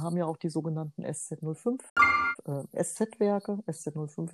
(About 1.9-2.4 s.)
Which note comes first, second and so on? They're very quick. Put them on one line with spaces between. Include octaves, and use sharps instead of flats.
F6 D6 C7